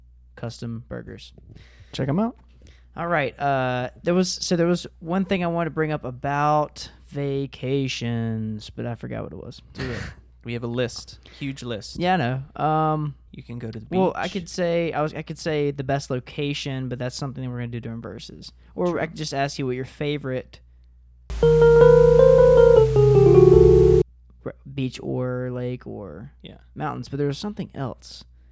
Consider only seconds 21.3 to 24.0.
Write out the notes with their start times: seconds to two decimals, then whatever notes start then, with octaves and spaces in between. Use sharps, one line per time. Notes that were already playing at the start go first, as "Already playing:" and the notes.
Already playing: A1
21.43 D#3 A#4
21.62 A1 A#4
21.76 A#4
21.81 D#3 B4
22.00 A1
22.19 A1 C5
22.38 A1 B4
22.57 A1 A#4
22.76 C3 A4
22.96 C3 G#4
23.15 E3 G4
23.26 F4
23.34 E3 F#4
23.53 C2 A4
23.72 C2